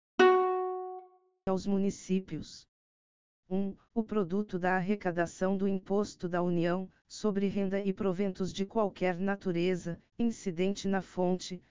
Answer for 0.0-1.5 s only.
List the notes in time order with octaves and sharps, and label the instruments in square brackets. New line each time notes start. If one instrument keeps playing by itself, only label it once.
[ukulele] F#4